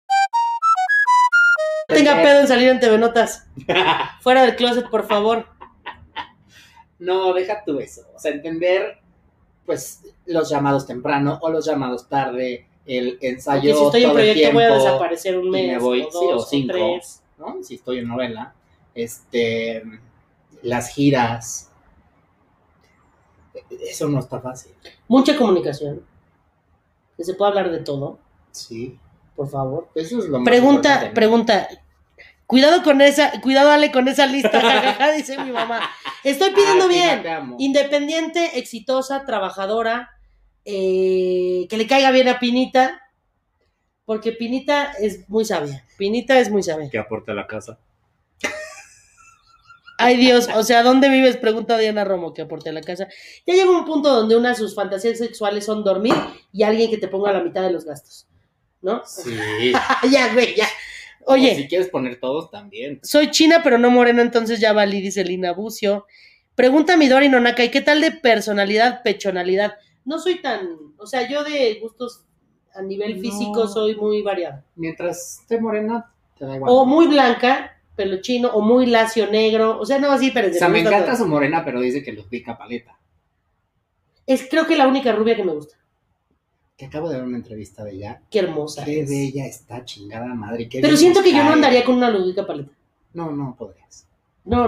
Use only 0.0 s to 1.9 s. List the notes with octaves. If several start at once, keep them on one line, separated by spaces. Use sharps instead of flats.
G5
A#5
E6
F#5
G#6
B5
F6
D#5